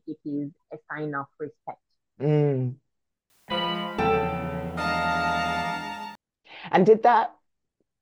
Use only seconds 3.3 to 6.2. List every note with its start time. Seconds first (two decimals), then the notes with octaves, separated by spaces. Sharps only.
3.51 F3 G#3 B5
3.98 E2 C#3 E3 F3 A4 G5
4.77 G#3 D4 D#5 F5 A5 A#5